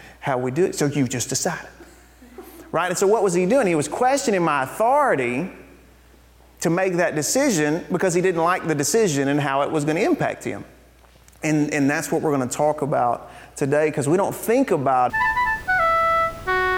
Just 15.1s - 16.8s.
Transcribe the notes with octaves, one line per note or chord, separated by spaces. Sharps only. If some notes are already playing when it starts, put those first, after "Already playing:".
A5
B5
A5
B5
A5
F#5
E5
F#4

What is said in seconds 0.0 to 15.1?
how we do it. So you just decided, right? And so what was he doing? He was questioning my authority to make that decision because he didn't like the decision and how it was going to impact him. And, and that's what we're going to talk about today because we don't think about